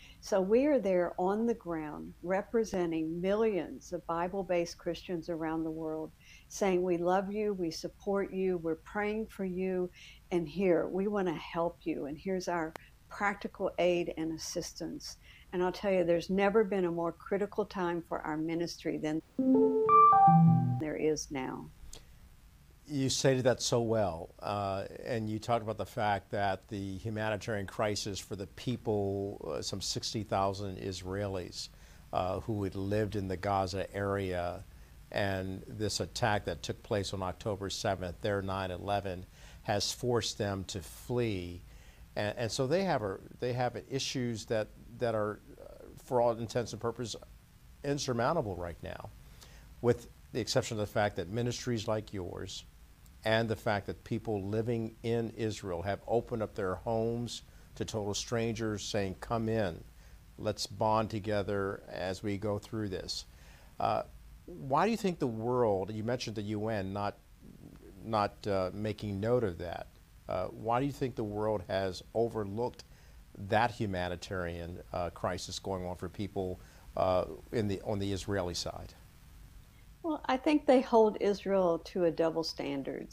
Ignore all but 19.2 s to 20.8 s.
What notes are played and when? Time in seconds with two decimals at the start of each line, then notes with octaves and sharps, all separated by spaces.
19.39 C4
19.55 A4
19.89 D6
20.12 G5
20.27 E3
20.47 B2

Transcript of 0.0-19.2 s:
So we are there on the ground representing millions of Bible based Christians around the world, saying, We love you, we support you, we're praying for you, and here, we want to help you, and here's our practical aid and assistance. And I'll tell you, there's never been a more critical time for our ministry than